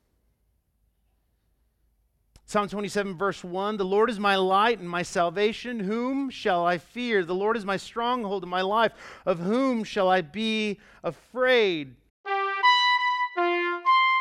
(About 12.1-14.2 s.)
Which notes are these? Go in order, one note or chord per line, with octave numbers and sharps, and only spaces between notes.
G4
B5
B5
F4
C6